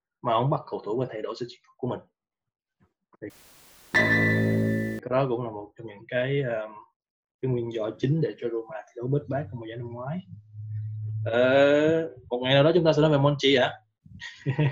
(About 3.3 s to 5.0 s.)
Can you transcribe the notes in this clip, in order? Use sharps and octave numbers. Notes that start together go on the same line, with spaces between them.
A1 A6 B6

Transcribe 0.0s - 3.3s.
mà ông bắt cầu thủ phải thay đổi sự chiến thuật của mình. Thì